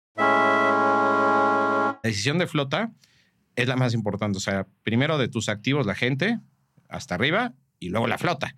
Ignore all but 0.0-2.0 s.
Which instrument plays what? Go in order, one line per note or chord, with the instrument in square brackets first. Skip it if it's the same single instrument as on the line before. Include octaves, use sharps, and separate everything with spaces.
[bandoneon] A2 G#3 C#4 E5